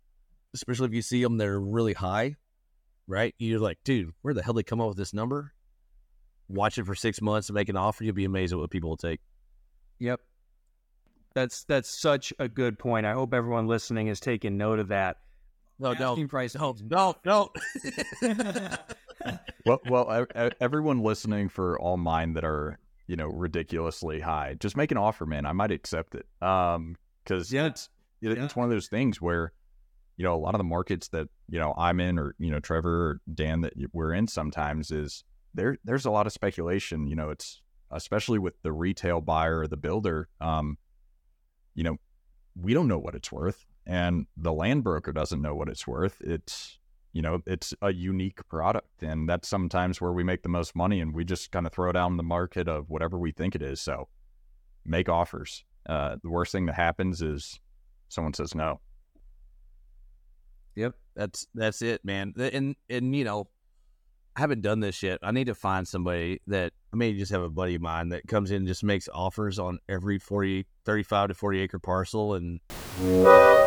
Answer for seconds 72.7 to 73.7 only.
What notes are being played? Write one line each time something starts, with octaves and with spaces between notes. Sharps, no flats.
F#2
G4 B4 C#5 D#5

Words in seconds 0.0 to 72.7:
especially if you see them that are really high, right? You're like, dude, where the hell did they come up with this number? Watch it for six months and make an offer. You'll be amazed at what people will take. Yep. That's that's such a good point. I hope everyone listening is taking note of that. No, Asking no, price. no, no, no. well, well, everyone listening for all mine that are you know ridiculously high, just make an offer, man. I might accept it. Um, because Yeah. it's it's one of those things where you know a lot of the markets that you know I'm in, or you know Trevor or Dan that we're in sometimes is there. There's a lot of speculation. You know, it's especially with the retail buyer or the builder. Um, you know, we don't know what it's worth, and the land broker doesn't know what it's worth. It's you know, it's a unique product, and that's sometimes where we make the most money, and we just kind of throw down the market of whatever we think it is. So, make offers. Uh, the worst thing that happens is someone says no. Yep, that's that's it, man. And and you know, I haven't done this yet. I need to find somebody that I may just have a buddy of mine that comes in and just makes offers on every 40, 35 to 40 acre parcel in